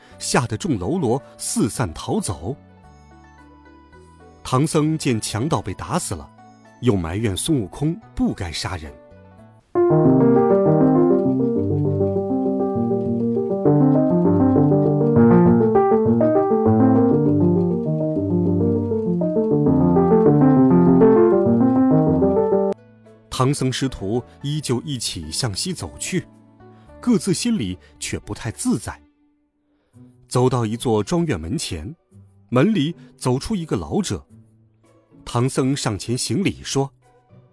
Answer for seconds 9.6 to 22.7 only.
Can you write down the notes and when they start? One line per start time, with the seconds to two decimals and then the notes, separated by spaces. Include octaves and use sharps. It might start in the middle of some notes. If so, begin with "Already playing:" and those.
9.75 F4
9.90 D#3
10.05 C3
10.20 A#3
10.36 G4
10.50 G3
10.66 D#3
10.81 C4
10.95 F4
11.10 G3
11.25 C3
11.40 A#3
11.55 G2
11.70 D3
11.85 G2
12.00 G3
12.15 G3
12.30 C4
12.45 G3
12.60 G4
12.75 A#2
12.90 G3
13.05 A#2
13.20 A#3
13.36 G4
13.50 G3
13.65 D3
13.80 C4
13.95 D#4
14.10 F3
14.25 G2
14.40 C4
14.56 D3
14.71 G3
14.85 D3
15.01 A#3
15.16 A#2
15.31 F3
15.45 A#2
15.60 A3
15.75 G4
15.91 A3
16.05 A#2
16.21 D#4
16.35 G4
16.50 A3
16.66 A2
16.80 C4
16.95 A#3
17.11 D3
17.26 G2
17.40 F3
17.56 G4
17.70 A#3
17.86 D#3
18.00 D#4
18.16 G2
18.30 F3
18.46 G2
18.60 A#3
18.75 A#4
18.91 A3
19.06 F3
19.21 D#4
19.36 A3
19.51 D3
19.66 F2
19.80 F3
19.96 G4
20.11 A3
20.26 D3
20.41 C4
20.56 C3
20.70 F3
20.86 C3
21.01 A3
21.16 F4
21.32 G3
21.46 A#2
21.60 C4
21.76 C4
21.91 D#3
22.07 F2
22.21 G3
22.36 A4
22.52 G3